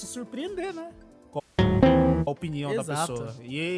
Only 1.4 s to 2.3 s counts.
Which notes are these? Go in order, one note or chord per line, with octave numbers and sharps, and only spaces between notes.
D1 G#2 F#3
D#2 E3 C4